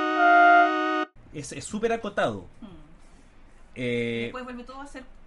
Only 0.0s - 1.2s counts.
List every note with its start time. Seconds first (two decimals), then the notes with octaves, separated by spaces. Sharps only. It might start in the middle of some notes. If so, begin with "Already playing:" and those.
Already playing: D#4 F#4
0.19 F5